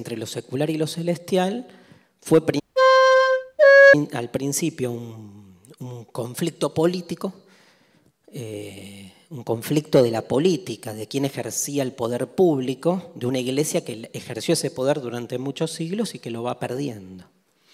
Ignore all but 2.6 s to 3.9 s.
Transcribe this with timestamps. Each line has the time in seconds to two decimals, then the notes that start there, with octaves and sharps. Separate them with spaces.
2.76 C5
3.59 D#5
3.63 C#5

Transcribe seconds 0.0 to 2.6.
entre lo secular y lo celestial fue